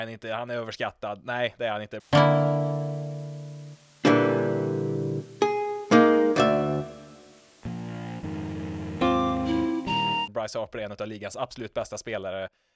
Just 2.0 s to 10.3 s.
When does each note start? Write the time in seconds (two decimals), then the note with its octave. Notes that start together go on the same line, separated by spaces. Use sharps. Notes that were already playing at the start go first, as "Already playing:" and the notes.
2.13 D3 A#3 E4
4.05 A#2 D3 E3 G3 D4
5.42 G#4
5.91 G#3 A#3 D#4
6.36 D2 D5 E5
7.65 A#2 F3
8.23 F2 G#2 D#3
9.01 D#2 G#2 C4 F4 D6
9.46 E4
9.87 A#2 D#3 G3 A#5